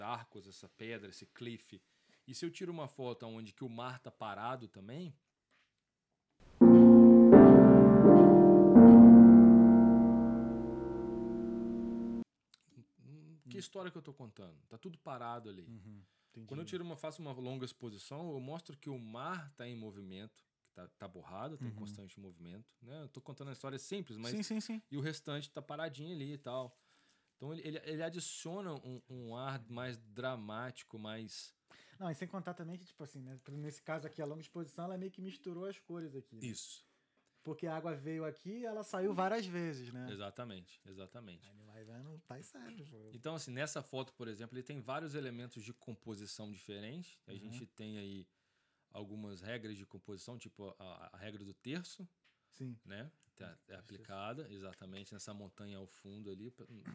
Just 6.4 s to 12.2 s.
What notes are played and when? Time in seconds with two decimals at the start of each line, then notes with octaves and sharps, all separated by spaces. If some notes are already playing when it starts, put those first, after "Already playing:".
6.61 A#2 F3 C4
7.32 D2 C3 G3 D4 G4
8.04 D#3 G3 D4 F4
8.75 C2 A#2 F3 A#3